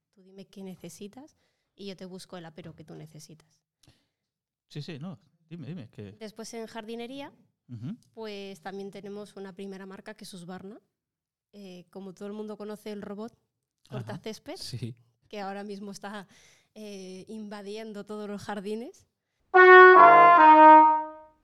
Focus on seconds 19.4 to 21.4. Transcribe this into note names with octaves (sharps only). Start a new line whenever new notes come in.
F#4
G#2 D#3 F4
D#4